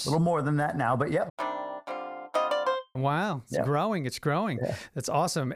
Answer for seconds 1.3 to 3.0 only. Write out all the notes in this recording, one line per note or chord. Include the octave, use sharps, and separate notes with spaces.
C3 D#3 G3 D4
D3 G3 C4 F4
D3 G3 C4 F4 D#5
D5
C5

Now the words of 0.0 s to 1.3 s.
A little more than that now, but yeah.